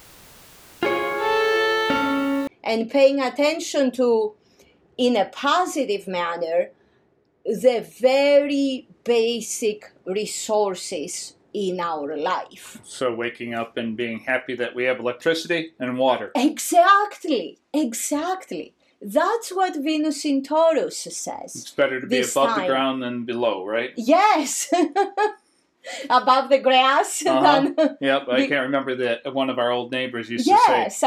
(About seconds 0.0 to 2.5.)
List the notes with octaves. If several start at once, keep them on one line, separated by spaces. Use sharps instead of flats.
F4 G#4 C#5
A4
C#4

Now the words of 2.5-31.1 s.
and paying attention to, in a positive manner, the very basic resources in our life. So waking up and being happy that we have electricity and water. Exactly, exactly. That's what Venus in Taurus says. It's better to be above the ground than below, right? Yes. Above the grass. Uh-huh. than- Yep, I can't remember that one of our old neighbors used Yes, to say,